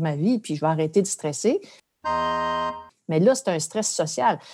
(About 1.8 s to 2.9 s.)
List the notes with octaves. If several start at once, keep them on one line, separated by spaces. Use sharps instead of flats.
E2 D#5 A#5 C6 G6